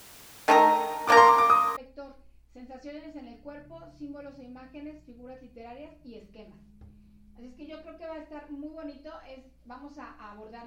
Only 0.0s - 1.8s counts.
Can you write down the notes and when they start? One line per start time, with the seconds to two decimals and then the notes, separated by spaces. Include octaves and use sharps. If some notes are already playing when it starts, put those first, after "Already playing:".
0.48 D#3 A3 D#4 A#4
1.07 F3 A#3 F4 A#4 D6
1.17 C6
1.27 D6
1.38 D6
1.50 D#6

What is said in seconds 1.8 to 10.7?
lector, sensaciones en el cuerpo, símbolos e imágenes, figuras literarias y esquemas. Así es que yo creo que va a estar muy bonito. Es, vamos a, abordar